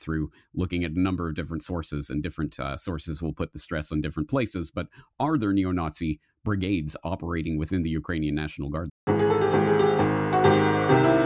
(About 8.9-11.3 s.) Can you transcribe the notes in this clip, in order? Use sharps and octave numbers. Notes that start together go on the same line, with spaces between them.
G#1 G#2 E3 G#4
G#4
A4
G4
G#1 G#2 E3 G4
G#4
G4
G#4
G#1 G#2 D#3
F#4
G#1 G#2 D#3 G4
C2 C3 D#3 G4
E4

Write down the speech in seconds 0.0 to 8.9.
through looking at a number of different sources, and different uh, sources will put the stress on different places. But are there neo Nazi brigades operating within the Ukrainian National Guard?